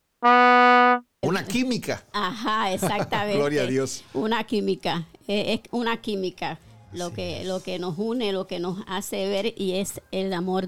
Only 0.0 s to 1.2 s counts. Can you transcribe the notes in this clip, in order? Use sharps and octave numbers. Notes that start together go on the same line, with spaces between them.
B3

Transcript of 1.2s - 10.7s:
Una química. Ajá, exactamente. Gloria a Dios. Una química, es una química. Lo que, lo que nos une, lo que nos hace ver y es el amor